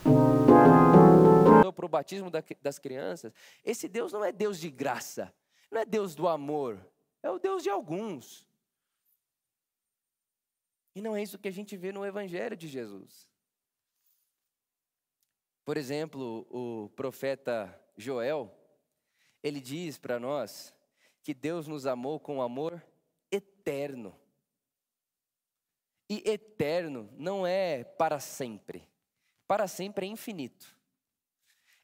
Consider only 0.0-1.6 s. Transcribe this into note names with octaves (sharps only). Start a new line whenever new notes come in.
B2 D3 C4 D#4
B3 D4 F4 G#4 C5
E3 C4 G#4
E3 F#3 G3 F#4 A4
A4
A3 D4 G#4 A#4 C5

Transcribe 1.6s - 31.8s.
ou para o batismo das crianças. Esse Deus não é Deus de graça, não é Deus do amor, é o Deus de alguns. E não é isso que a gente vê no Evangelho de Jesus. Por exemplo, o profeta Joel, ele diz para nós que Deus nos amou com amor eterno. E eterno não é para sempre. Para sempre é infinito.